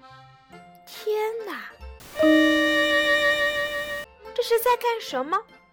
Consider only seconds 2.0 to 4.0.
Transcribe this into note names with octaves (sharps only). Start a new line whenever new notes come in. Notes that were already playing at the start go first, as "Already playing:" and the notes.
D#4 D5 D#5 A#6